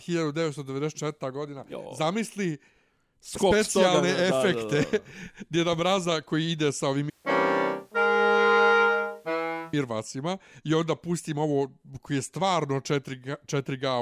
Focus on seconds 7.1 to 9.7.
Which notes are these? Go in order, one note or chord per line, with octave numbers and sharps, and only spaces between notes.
C3 E3 G3 A#3 C#4 D4
G#3 A#4
E3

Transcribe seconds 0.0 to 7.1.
1994. godina. Jo. Zamisli skok specijalne toga, da, efekte da, da. Djeda Mraza koji ide sa ovim